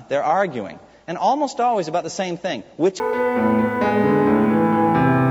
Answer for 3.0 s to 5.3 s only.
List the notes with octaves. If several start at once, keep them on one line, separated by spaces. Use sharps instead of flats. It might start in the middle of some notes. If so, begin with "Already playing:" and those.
Already playing: B3 A4
B3
A2
B3
G#3
D3
A2
E3
E3
C3